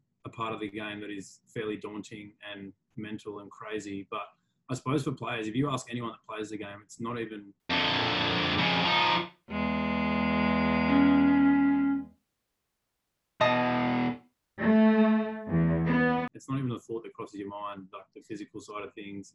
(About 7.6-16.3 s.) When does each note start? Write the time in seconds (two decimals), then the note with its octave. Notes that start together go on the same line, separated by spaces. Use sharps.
7.70 F2 D3
8.59 F2 C#3
8.84 F3 D#4
9.50 E2 G#3
10.87 C#4
13.41 B2 E3 D#5 A5 D#6
14.61 A3
15.48 E2
15.86 B3